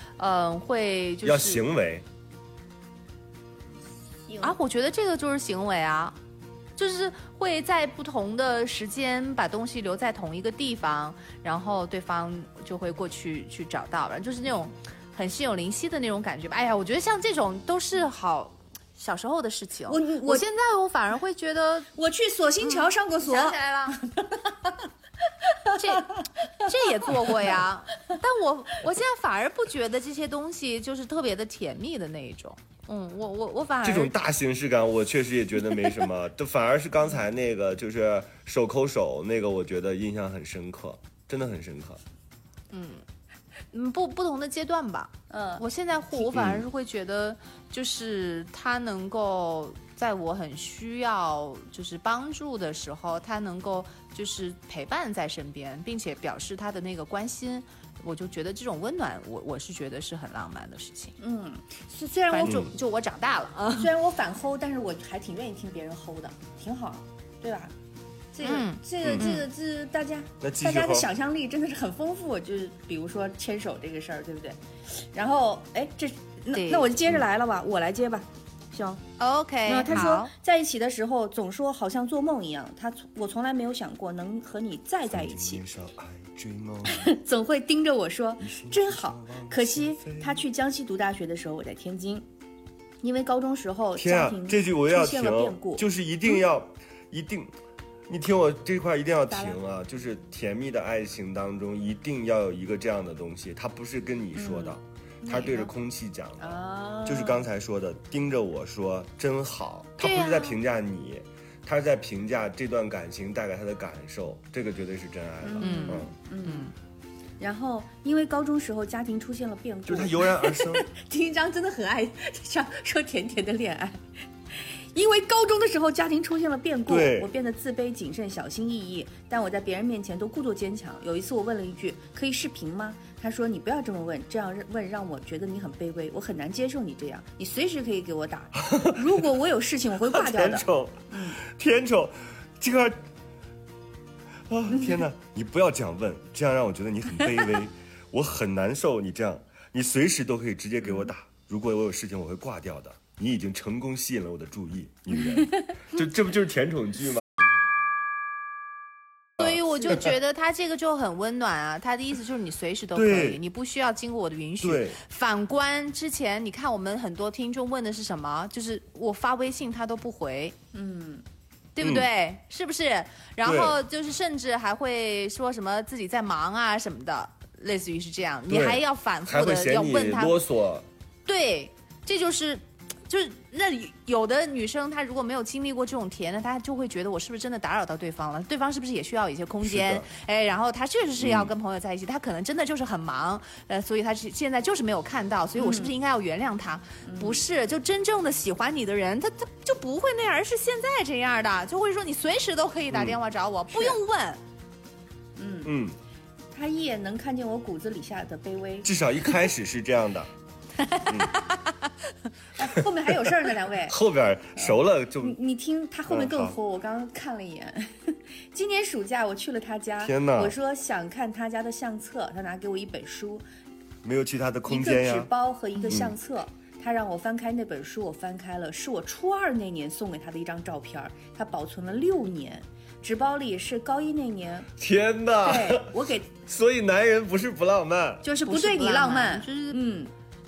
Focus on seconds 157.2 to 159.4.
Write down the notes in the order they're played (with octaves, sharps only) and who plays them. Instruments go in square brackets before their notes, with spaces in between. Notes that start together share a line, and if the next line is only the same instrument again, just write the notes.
[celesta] D6 G#6 D7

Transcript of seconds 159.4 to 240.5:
所以我就觉得他这个就很温暖啊，他的意思就是你随时都可以，你不需要经过我的允许对。反观之前，你看我们很多听众问的是什么？就是我发微信他都不回，嗯，对不对？是不是？然后就是甚至还会说什么自己在忙啊什么的，类似于是这样，你还要反复的要问他啰嗦，对，这就是。就是那里有的女生，她如果没有经历过这种甜那，她就会觉得我是不是真的打扰到对方了？对方是不是也需要一些空间？哎，然后她确实是要跟朋友在一起，她可能真的就是很忙，呃，所以她是现在就是没有看到，所以我是不是应该要原谅她？不是，就真正的喜欢你的人，他他就不会那样，而是现在这样的，就会说你随时都可以打电话找我，不用问。嗯嗯，他一眼能看见我骨子里下的卑微。至少一开始是这样的，哎， 后面还有事儿呢，两位。后边熟了就你你听，他后面更齁。我刚刚看了一眼，今年暑假我去了他家，天哪我说想看他家的相册，他拿给我一本书，没有去他的空间呀。纸包和一个相册。他让我翻开那本书，我翻开了，是我初二那年送给他的一张照片，他保存了六年。纸包里是高一那年，天哪！对我给 所以男人不是不浪漫，就是不对你浪漫，就是嗯，